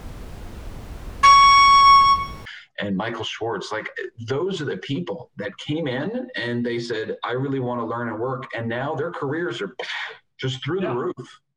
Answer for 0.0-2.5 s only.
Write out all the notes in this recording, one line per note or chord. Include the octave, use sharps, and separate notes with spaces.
C#6